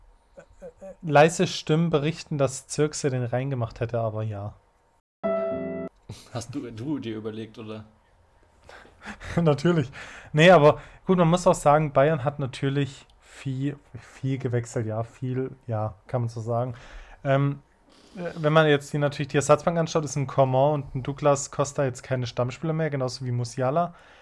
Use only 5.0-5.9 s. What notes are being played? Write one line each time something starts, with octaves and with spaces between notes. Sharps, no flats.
G3 E5
F2